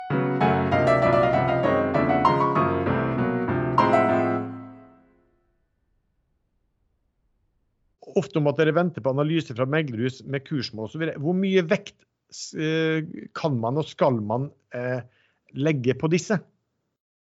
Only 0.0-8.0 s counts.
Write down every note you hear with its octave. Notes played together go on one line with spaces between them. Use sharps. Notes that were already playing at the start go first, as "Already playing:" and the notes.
Already playing: F#5
C#3 F#3 B3
F#2 C#3 F#3 A3 F#5 G#5
D2 C3 F3 A#3 D#5 F5
D5 E5
C2 A#2 F#3 D5 E5
D5 E5
D#5 F5
C#2 C3 F3 E5 F#5
D#5 F5
F#2 D#3 G#3 C4 D#4 C#5 D#5
E2 C#3 F3 A3 D4 D5 E5
E5 F#5
C#3 F3 G#3 A#5 C6
B5 C#6
F#2 C#3 F3 A#3 C#6 D#6
C2 C3 E3 A3 C4
B2 F#3 A#3
D2 C3 F3
A2 F3 G#3 C4 E4 A#5 C6
E5 F#5
A2 F3 G#3 C4